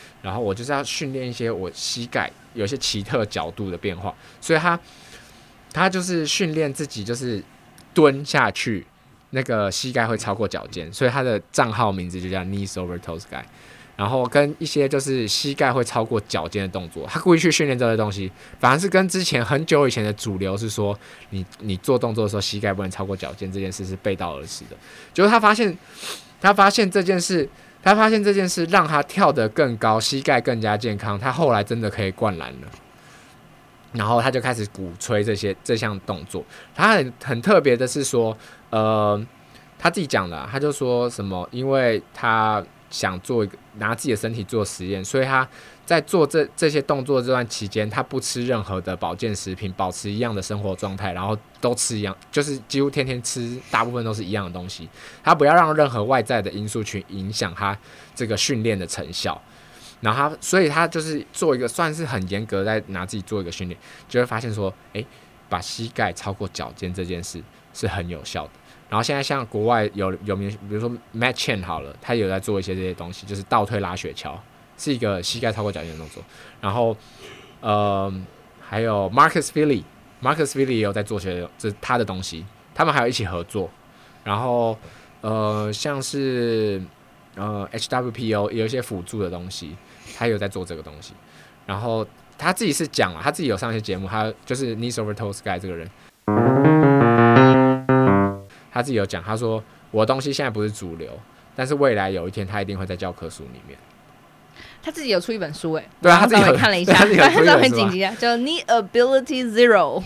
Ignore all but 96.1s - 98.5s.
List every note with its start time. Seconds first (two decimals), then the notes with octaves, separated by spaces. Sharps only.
96.28 G#2
96.37 A#2
96.46 C3
96.56 C#3
96.64 D#3
96.83 C#3
97.01 A#2
97.18 A#2
97.36 C3
97.54 C3
97.89 C3
98.07 G2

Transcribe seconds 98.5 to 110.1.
他自己有讲，他说。我的东西现在不是主流，但是未来有一天他一定会在教科书里面。他自己有出一本书哎，对啊，他自己 看了一下，他很紧急啊，叫 Knee Ability Zero。